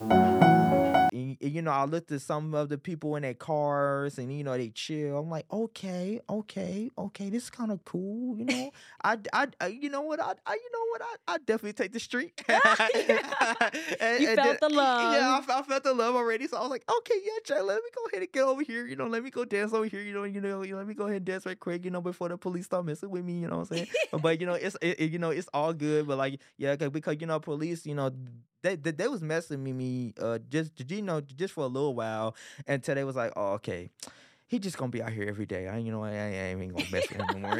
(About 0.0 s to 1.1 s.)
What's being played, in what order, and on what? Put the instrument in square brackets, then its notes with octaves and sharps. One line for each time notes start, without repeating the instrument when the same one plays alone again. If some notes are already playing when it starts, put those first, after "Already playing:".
Already playing: [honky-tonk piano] A2
[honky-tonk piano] F#2 [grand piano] F#5
[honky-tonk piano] E3 [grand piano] F#5
[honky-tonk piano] C#4
[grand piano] F#5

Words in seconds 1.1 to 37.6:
y- y- you know, I looked at some of the people in their cars, and you know, they chill. I'm like, okay, okay, okay, this is kind of cool. You know, I, I, I- uh, you know what, I, I you know what, I, I definitely take the street. And- You and felt the then- Yeah, I, I felt the love already. So I was like, okay, yeah, Jay, let me go ahead and get over here. You know, let me go dance over here. You know, you know, let me go ahead and dance right quick. You know, before the police start messing with me. You know what I'm saying? but you know, it's it, it- you know, it's all good. But like, yeah, 'cause- because you know, police, you know, they they, they was messing with me, uh, just you know, just for a little while until they was like, oh, okay. He just gonna be out here every day. I, you know, I, I ain't even gonna mess with him no more.